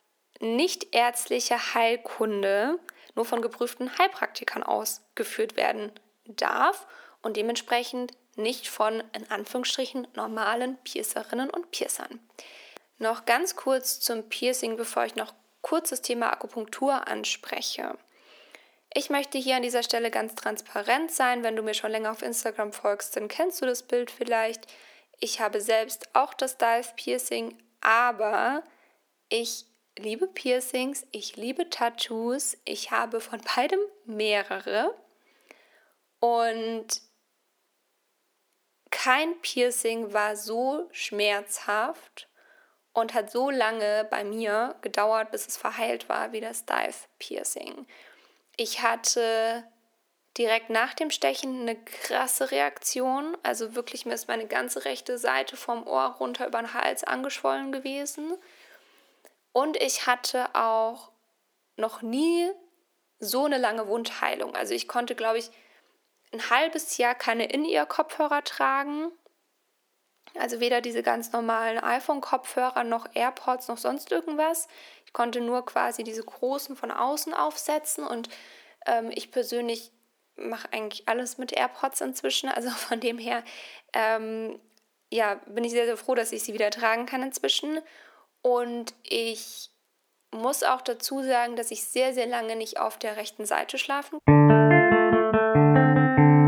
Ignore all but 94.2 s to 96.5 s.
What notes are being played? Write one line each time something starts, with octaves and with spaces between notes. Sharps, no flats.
D3
A3
F4
A3
A3
A3
D3
C4
C4
D3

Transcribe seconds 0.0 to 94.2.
nicht ärztliche Heilkunde nur von geprüften Heilpraktikern ausgeführt werden darf und dementsprechend nicht von in Anführungsstrichen normalen Piercerinnen und Piercern. Noch ganz kurz zum Piercing, bevor ich noch kurz das Thema Akupunktur anspreche. Ich möchte hier an dieser Stelle ganz transparent sein. Wenn du mir schon länger auf Instagram folgst, dann kennst du das Bild vielleicht. Ich habe selbst auch das Dive Piercing, aber ich liebe Piercings, ich liebe Tattoos, ich habe von beidem mehrere und kein Piercing war so schmerzhaft und hat so lange bei mir gedauert, bis es verheilt war, wie das Dive Piercing. Ich hatte direkt nach dem Stechen eine krasse Reaktion. Also wirklich, mir ist meine ganze rechte Seite vom Ohr runter über den Hals angeschwollen gewesen. Und ich hatte auch noch nie so eine lange Wundheilung. Also ich konnte, glaube ich, ein halbes Jahr keine In-Ear-Kopfhörer tragen. Also weder diese ganz normalen iPhone-Kopfhörer noch AirPods noch sonst irgendwas. Ich konnte nur quasi diese großen von außen aufsetzen und ähm, ich persönlich mache eigentlich alles mit AirPods inzwischen. Also von dem her ähm, ja, bin ich sehr, sehr froh, dass ich sie wieder tragen kann inzwischen. Und ich muss auch dazu sagen, dass ich sehr, sehr lange nicht auf der rechten Seite schlafen